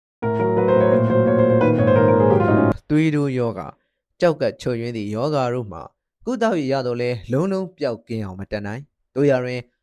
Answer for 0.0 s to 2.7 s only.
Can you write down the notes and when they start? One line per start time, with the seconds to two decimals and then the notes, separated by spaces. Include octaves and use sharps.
0.22 A2 A#4
0.39 F#3 A#4
0.57 F#3 B4
0.68 C5
0.75 A2
0.80 C#5
0.91 A#2 C5
1.10 F#3 C5
1.26 A#2 C#5
1.38 C5
1.44 A#2
1.50 C5
1.61 D#3 B4
1.78 G#2 C#5
1.87 C5
1.96 D#3 A#4
2.08 A#4
2.13 G#2
2.20 G#4
2.30 F#3 G4
2.40 F4
2.48 A2 D#4
2.57 C#4